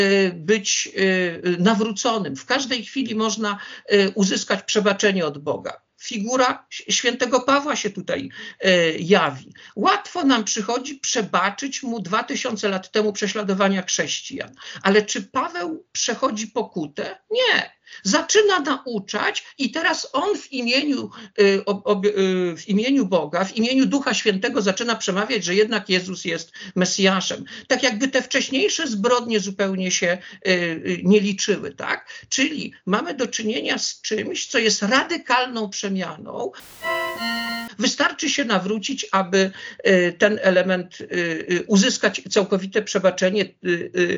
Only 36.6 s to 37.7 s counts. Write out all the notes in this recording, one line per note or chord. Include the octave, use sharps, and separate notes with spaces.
F4 C5 E5 B5
A#3 F5 A#5 C6 F#6